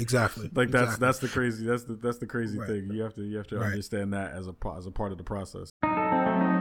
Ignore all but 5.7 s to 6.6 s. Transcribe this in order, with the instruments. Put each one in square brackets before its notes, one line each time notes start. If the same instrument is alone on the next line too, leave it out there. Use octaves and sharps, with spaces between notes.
[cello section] F#3 [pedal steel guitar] D#4
[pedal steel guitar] A4
C4
A3
D#4